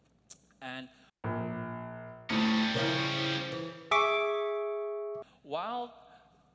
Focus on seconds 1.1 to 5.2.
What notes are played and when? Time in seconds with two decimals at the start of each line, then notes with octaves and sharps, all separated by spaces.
1.24 A#1
2.30 D2 A2 G3 C#4
2.74 C#3 F3 E4 A#4 C#5
3.52 E3
3.91 G#4 E5 C#6 D6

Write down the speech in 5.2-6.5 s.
while